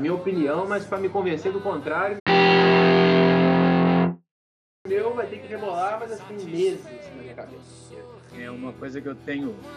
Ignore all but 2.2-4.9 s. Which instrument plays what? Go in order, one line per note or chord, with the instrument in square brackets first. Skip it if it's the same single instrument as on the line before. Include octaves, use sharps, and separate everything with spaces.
[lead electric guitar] F2 G4